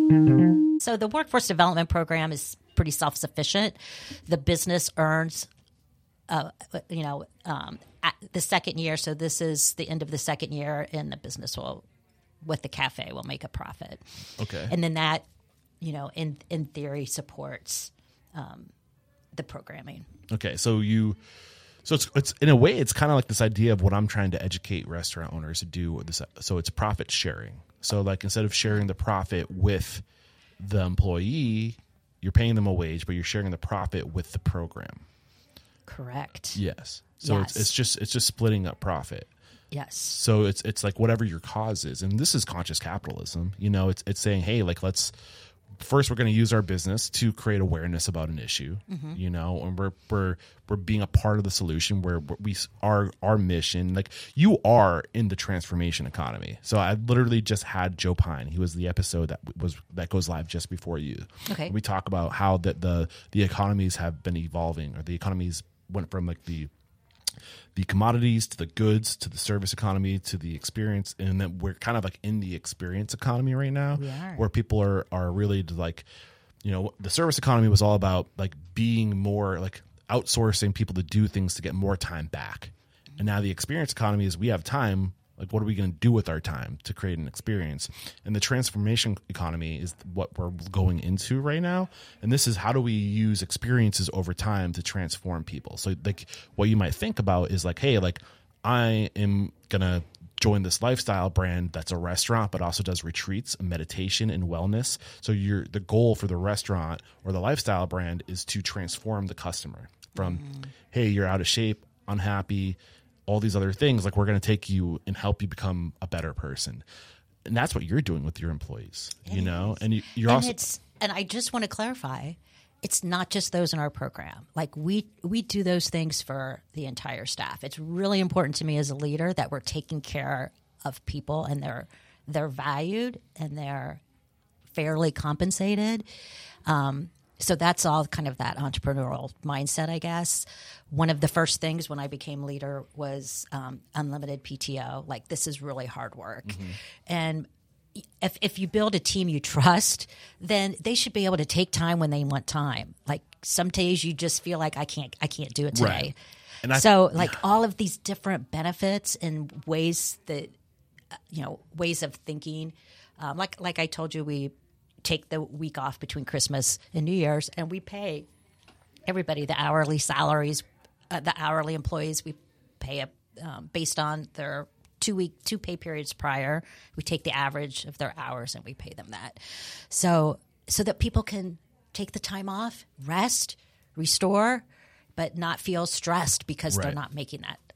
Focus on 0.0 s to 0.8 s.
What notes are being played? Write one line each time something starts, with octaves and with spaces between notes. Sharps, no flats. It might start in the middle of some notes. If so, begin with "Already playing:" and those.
Already playing: D#4
D#3
C3
F3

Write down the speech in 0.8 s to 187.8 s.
So the workforce development program is pretty self sufficient. The business earns uh, you know, um, the second year. So this is the end of the second year, and the business will, with the cafe, will make a profit. Okay. And then that, you know, in in theory, supports um, the programming. Okay, so you, so it's it's in a way it's kind of like this idea of what I'm trying to educate restaurant owners to do. This, so it's profit sharing. So like instead of sharing the profit with the employee, you're paying them a wage, but you're sharing the profit with the program. Correct. Yes. So Yes. it's it's just it's just splitting up profit. Yes. So it's it's like whatever your cause is, and this is conscious capitalism. You know, it's it's saying, hey, like let's first we're going to use our business to create awareness about an issue Mm-hmm. you know and we're we're we're being a part of the solution where we our our mission like you are in the transformation economy so i literally just had joe pine he was the episode that was that goes live just before you Okay. we talk about how that the the economies have been evolving or the economies went from like the the commodities to the goods to the service economy to the experience and then we're kind of like in the experience economy right now where people are are really like you know the service economy was all about like being more like outsourcing people to do things to get more time back. And now the experience economy is we have time like what are we going to do with our time to create an experience? And the transformation economy is what we're going into right now. And this is how do we use experiences over time to transform people? So like what you might think about is like hey like i am gonna join this lifestyle brand that's a restaurant but also does retreats meditation and wellness. So your the goal for the restaurant or the lifestyle brand is to transform the customer from hey you're out of shape unhappy all these other things like we're going to take you and help you become a better person and that's what you're doing with your employees you know and you, you're and also it's and I just want to clarify, it's not just those in our program. Like we we do those things for the entire staff. It's really important to me as a leader that we're taking care of people and they're they're valued and they're fairly compensated. Um, so that's all kind of that entrepreneurial mindset, I guess. One of the first things when I became leader was um, unlimited PTO. Like this is really hard work, and if if you build a team you trust, then they should be able to take time when they want time. Like some days you just feel like I can't I can't do it today. Right. And I- so like all of these different benefits and ways that uh, you know ways of thinking. Um, like like I told you, we take the week off between Christmas and New Year's, and we pay everybody the hourly salaries, uh, the hourly employees. We pay it um, based on their two week two pay periods prior. We take the average of their hours and we pay them that. So so that people can take the time off, rest, restore, but not feel stressed because they're not making that